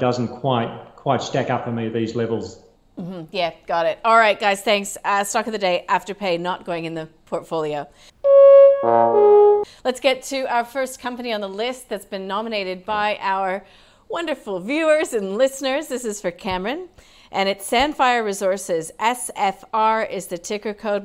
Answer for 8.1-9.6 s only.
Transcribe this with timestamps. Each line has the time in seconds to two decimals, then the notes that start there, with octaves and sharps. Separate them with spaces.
8.25 C#5
8.83 A#2
9.14 G#4